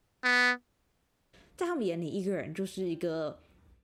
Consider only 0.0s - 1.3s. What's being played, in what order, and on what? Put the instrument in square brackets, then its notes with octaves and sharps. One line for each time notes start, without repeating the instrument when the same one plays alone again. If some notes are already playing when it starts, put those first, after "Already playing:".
[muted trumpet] B3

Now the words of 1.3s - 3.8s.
在他们眼里，一个人就是一个